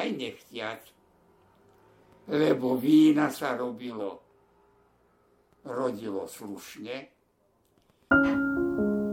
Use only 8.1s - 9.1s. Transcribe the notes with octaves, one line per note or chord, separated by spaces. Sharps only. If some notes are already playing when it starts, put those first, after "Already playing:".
C#4 F6
C#4
F4
G#3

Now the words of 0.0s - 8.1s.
nechtiať lebo vína sa robilo, rodilo slušne.